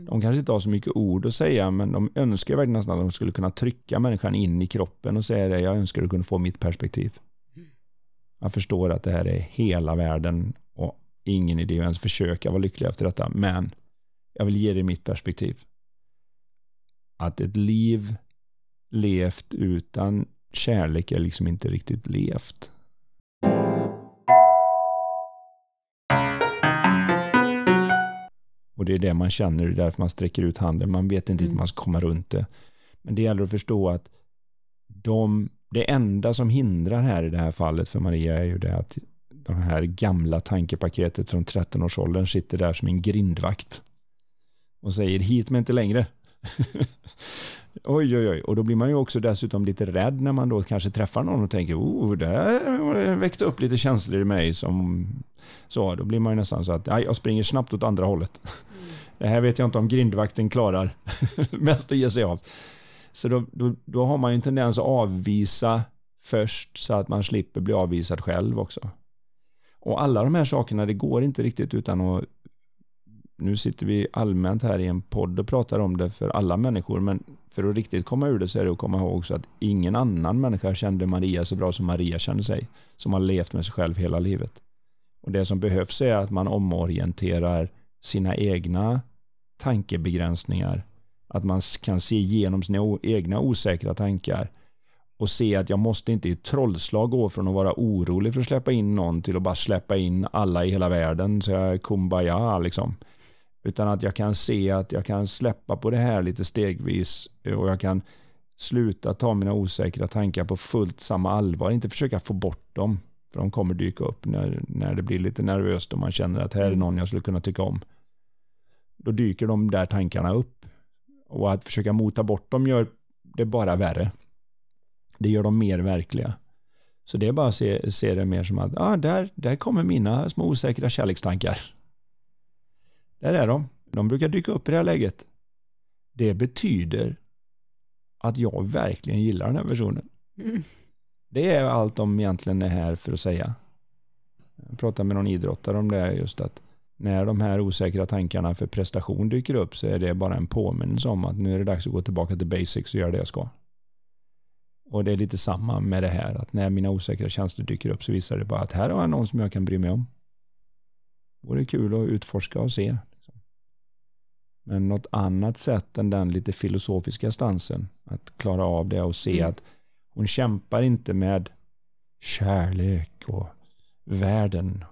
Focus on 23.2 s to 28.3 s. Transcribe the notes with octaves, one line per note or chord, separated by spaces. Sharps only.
A2 E3 F3 G3 G#3 C4
E5 F#5 B5
C#2
A#4
D#3
F#2
F3
B3
F#3
F#5